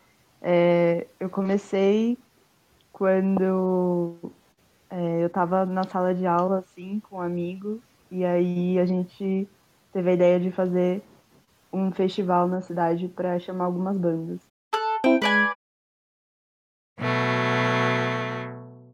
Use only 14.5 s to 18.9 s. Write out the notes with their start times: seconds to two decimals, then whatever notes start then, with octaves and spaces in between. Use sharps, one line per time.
14.73 A4 F#6
15.04 C4 E4 G5
15.22 G#3 B4 D5 G#5
16.98 B2 F#3 A3